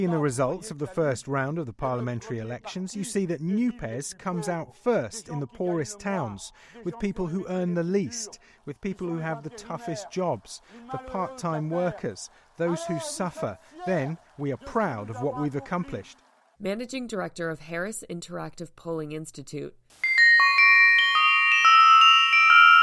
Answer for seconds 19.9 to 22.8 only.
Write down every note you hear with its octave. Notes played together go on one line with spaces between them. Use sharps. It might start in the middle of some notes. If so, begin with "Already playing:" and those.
C7
A#6
C#6
D7
G7
D#6
E7
E6
F7
D7
F6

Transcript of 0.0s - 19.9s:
in the results of the first round of the parliamentary elections, you see that NUPES comes out first in the poorest towns, with people who earn the least, with people who have the toughest jobs, the part time workers, those who suffer. Then we are proud of what we've accomplished. Managing Director of Harris Interactive Polling Institute,